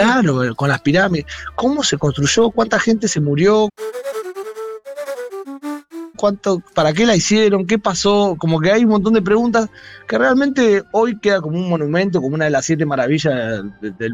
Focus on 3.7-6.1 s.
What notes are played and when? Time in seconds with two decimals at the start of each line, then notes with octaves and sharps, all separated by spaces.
3.79 A4
3.93 B4
4.03 C#5
4.13 A4
4.24 F#4
4.35 G4
4.44 A4
4.55 A4
4.85 C#5
4.96 D5
5.06 C#5
5.16 B4
5.31 G4
5.46 C#4
5.62 D4
5.92 E4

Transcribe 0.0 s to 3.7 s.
Claro, con las pirámides. ¿Cómo se construyó? ¿Cuánta gente se murió?